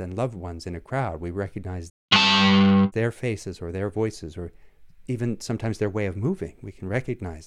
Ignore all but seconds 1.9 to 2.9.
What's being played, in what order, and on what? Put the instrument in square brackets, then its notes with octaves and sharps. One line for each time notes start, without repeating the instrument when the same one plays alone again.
[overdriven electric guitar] G2 A5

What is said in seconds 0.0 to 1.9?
and loved ones in a crowd. We recognize